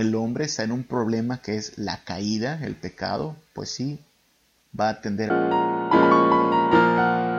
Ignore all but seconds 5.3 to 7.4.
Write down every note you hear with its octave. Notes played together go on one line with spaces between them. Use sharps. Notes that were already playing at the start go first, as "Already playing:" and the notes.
Already playing: A#2 F3 G#3 C#4 F4 F#5
A#5
A#2 F3 G#3 C#4 F4 B5
B5
C#6
B5
A#5
A#2 F3 A#3 F4 A#5
F#5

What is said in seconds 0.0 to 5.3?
el hombre está en un problema que es la caída, el pecado, pues sí, va a tender